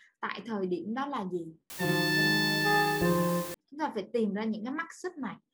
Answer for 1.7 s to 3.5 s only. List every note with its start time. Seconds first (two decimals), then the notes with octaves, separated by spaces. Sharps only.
1.80 D#3 F3 F#3 A5
2.16 G#3
2.64 G#4
3.02 F3 C5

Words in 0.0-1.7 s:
tại thời điểm đó là gì?